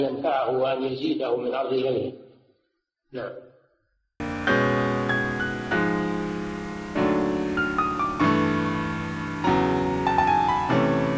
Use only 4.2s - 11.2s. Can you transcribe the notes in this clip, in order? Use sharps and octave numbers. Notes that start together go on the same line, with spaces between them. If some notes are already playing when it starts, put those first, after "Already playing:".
Already playing: F2 D3 A#3
B2 G#3 C#4 G6
G#6
F#6
G#2 F3 G#3 F#6
D#2 D3 F#3 A3 D4
F6
D#6
D6
G2 E3 A3 C#6
E2 C#3 F#3 A#5
A5
A5
G#5
B5
C3 E3 A3 C#4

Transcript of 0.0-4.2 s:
ينفعه وأن يزيده من أرض غيره. نعم.